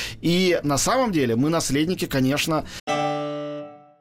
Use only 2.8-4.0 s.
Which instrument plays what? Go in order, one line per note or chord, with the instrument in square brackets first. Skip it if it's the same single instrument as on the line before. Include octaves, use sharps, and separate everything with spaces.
[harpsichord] D3 E5 G5 B5 D6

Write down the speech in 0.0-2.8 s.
И на самом деле мы наследники, конечно,